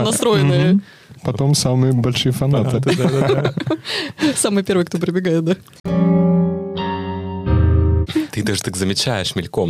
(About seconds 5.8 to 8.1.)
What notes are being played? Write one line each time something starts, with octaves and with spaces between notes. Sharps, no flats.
F2 G3 C#4
F#2 A#4 A#5
E2 A2 C3 D#4 G4 C5